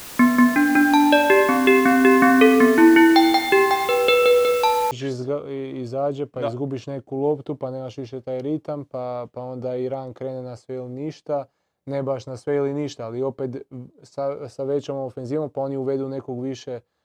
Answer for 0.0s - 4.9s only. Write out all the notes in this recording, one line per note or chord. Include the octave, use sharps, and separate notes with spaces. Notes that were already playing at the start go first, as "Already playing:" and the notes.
B3
B3
D4
D4
A5
D5
G4
C4
G4
C4
G4
C4
A4
B3
E4
E4
G5
G5
G4
G5
B4
B4
B4
B4
A5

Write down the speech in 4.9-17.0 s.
Izga- izađe, pa Da. izgubiš neku loptu, pa nemaš više taj ritam, pa, pa onda Iran krene na sve ili ništa, ne baš na sve ili ništa, ali opet sa, sa većom ofenzivom, pa oni uvedu nekog više,